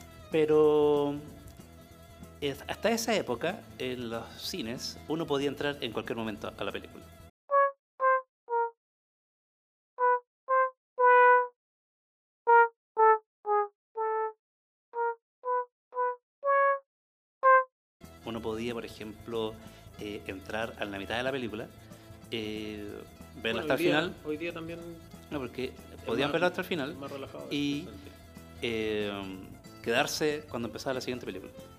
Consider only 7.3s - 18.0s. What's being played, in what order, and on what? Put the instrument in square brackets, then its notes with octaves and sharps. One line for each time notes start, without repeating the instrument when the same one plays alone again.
[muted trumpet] C#5
C5
A#4
B4
C5
B4
A#4
A4
G#4
A4
A#4
B4
B4
C#5
C5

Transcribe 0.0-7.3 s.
pero hasta esa época, en los cines, uno podía entrar en cualquier momento a la película.